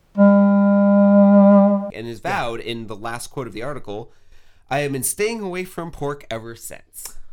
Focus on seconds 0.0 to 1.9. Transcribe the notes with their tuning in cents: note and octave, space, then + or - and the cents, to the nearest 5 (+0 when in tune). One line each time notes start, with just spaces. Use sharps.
G3 +40